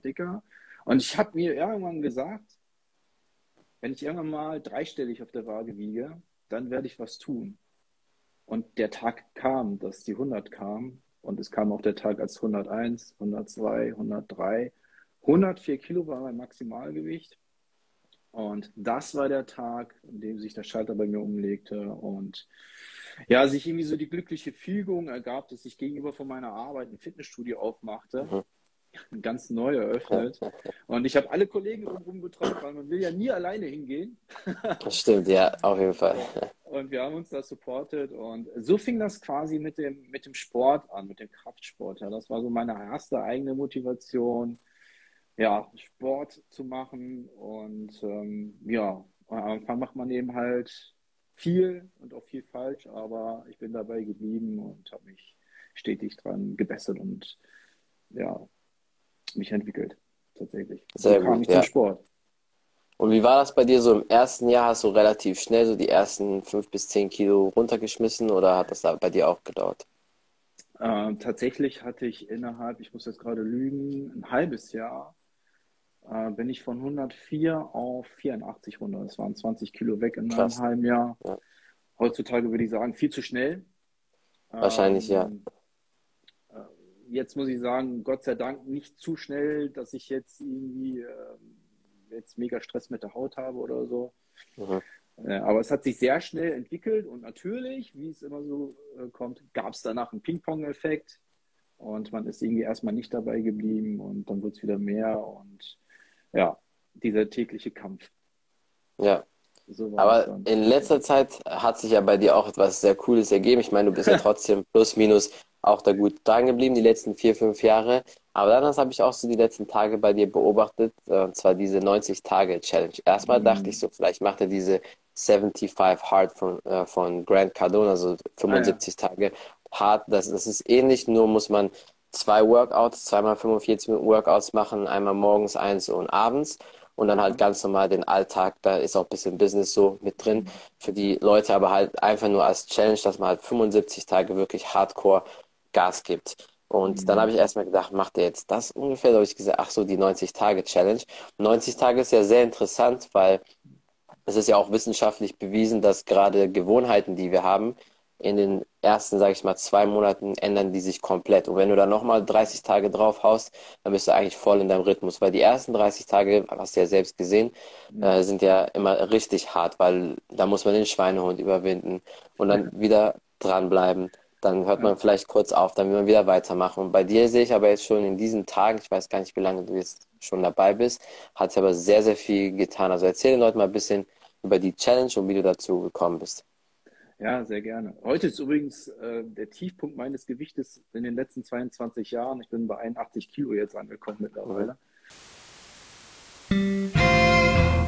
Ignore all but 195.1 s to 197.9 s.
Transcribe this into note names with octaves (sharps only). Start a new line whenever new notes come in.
G3
A1 G2 D#3 F4 C5
E1 E2 A2